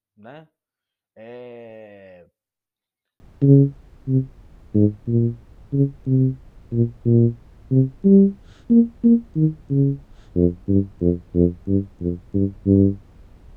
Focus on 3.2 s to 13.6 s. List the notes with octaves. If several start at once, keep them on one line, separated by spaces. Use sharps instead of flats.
C#3
C3
G#2
A#2
C#3
C3
A#2
A#2
C3
G3
A#3
A#3
D#3
C#3
F2
G2
F2
F2
G2
F2
G2
G2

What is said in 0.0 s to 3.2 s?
né? É,